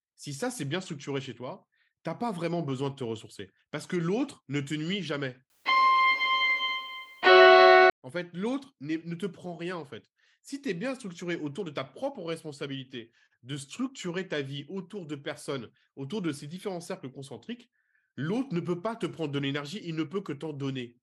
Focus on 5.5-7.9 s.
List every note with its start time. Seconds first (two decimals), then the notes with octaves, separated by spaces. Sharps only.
5.66 C6
7.24 F#4 C#5 E5